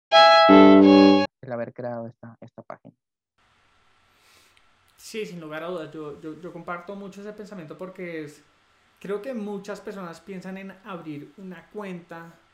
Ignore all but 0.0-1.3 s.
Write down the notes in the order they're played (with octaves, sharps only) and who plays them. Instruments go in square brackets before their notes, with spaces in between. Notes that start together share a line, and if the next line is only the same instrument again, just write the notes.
[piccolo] E5 [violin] G#5
[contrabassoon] G2 [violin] A4
[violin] C#5 G#5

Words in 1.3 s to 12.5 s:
el haber creado esta, esta página. Sí, sin lugar a dudas, yo, yo, yo comparto mucho ese pensamiento porque es, creo que muchas personas piensan en abrir una cuenta